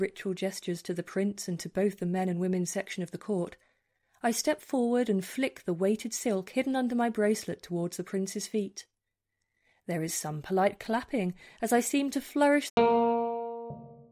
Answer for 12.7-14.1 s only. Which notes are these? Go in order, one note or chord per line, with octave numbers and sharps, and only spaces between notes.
A#3